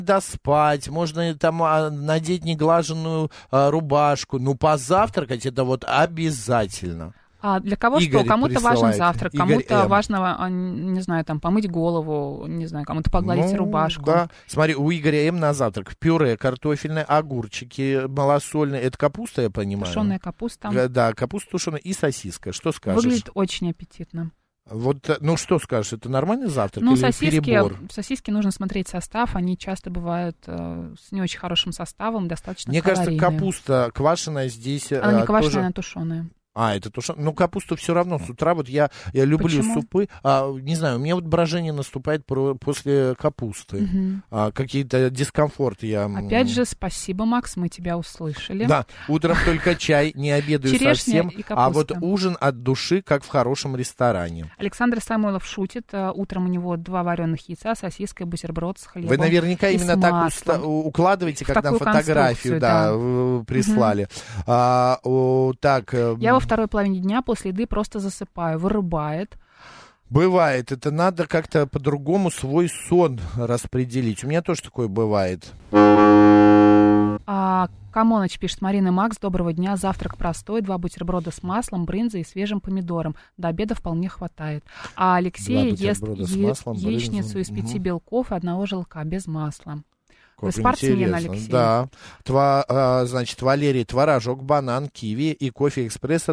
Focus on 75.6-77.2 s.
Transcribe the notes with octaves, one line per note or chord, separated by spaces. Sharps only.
G#2
G#2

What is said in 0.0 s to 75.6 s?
доспать, можно там а, надеть неглаженную а, рубашку, но позавтракать это вот обязательно. А для кого Игорь что? Кому-то важен завтрак, кому-то важно, а, не знаю, там помыть голову, не знаю, кому-то погладить Ну, рубашку. Да. Смотри, у Игоря М на завтрак пюре картофельное, огурчики малосольные. Это капуста, я понимаю. Тушеная капуста. Э, Да, капуста тушеная и сосиска. Что скажешь? Выглядит очень аппетитно. Вот, э, ну что скажешь, это нормальный завтрак Ну, или сосиски, перебор? сосиски нужно смотреть состав, они часто бывают э, с не очень хорошим составом, достаточно Мне кажется, калорийные. капуста квашеная здесь Она не квашеная, тоже... она тушеная. А, это тушеная. Ну, капусту все равно с утра. Вот я, я люблю Почему? супы. А, не знаю, у меня вот брожение наступает про- после капусты. Мгм. А, какие-то дискомфорт я... Опять же, спасибо, Макс, мы тебя услышали. Да, утром только чай, не обедаю совсем, и а вот ужин от души, как в хорошем ресторане. Александр Самойлов шутит. э, Утром у него два вареных яйца, сосиска, бутерброд с хлебом. Вы наверняка и именно так уста- укладываете, такую фотографию, да, да. прислали. А, о, так, э, Я второй половине дня после еды просто засыпаю, вырубает. бывает, это надо как-то по-другому свой сон распределить. У меня тоже такое бывает.